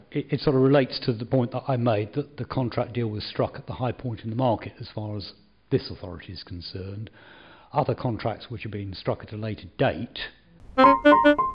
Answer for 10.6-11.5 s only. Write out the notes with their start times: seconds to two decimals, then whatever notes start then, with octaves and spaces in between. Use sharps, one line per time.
10.78 C4
10.84 C#4 A#5 C6
11.05 D4
11.12 A#5 C6
11.25 D4
11.38 C6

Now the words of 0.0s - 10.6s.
It, it sort of relates to the point that I made that the contract deal was struck at the high point in the market as far as this authority is concerned. Other contracts which have been struck at a later date